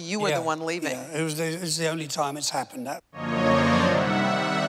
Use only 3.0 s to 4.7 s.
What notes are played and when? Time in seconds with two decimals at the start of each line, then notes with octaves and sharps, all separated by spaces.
3.12 F#2 D3 F3 A#3 C#5 D#5
3.46 C5 D5
3.81 C3 D#3 G3 E5 F#5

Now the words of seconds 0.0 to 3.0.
you were Yeah, the one leaving. Yeah, it was, the, it was the only time it's happened. That